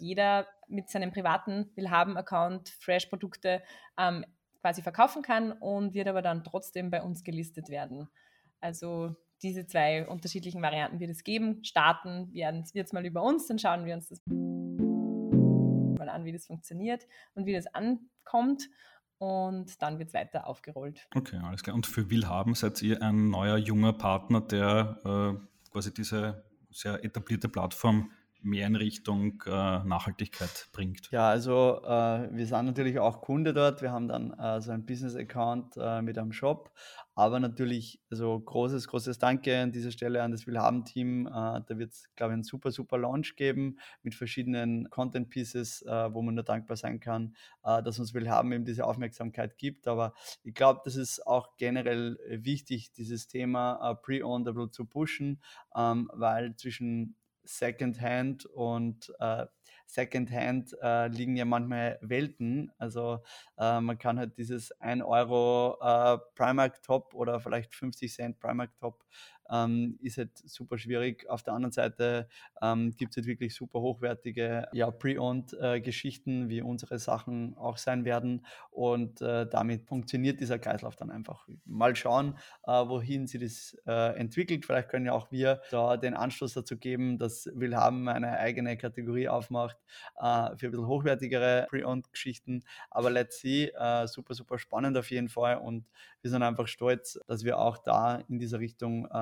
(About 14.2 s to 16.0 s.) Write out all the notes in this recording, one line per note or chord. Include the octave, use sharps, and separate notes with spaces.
F3 A3 C4 F4
A3 C#4 F4 A4
C3 F#3 A3 C4 D#4